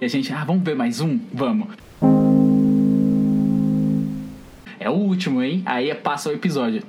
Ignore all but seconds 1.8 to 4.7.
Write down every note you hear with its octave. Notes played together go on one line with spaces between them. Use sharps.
D#3 G#3 C4